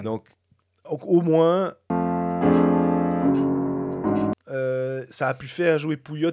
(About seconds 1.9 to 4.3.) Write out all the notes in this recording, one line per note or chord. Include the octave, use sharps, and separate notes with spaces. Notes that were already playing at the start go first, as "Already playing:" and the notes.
Already playing: F2 F3 A3
F2 F3 A3 D4 G#4
F#1 F#2 C#3 F#3
A1 G#2 G#3 D4 F#4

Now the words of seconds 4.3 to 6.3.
euh, ça a pu faire jouer Pouliot.